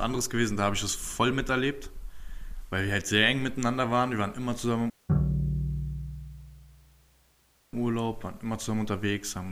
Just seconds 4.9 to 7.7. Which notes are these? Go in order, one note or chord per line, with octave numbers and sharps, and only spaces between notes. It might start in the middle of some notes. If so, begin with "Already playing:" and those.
B1 B2 D3 F#3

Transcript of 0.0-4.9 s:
anderes gewesen, da habe ich das voll miterlebt, weil wir halt sehr eng miteinander waren. Wir waren immer zusammen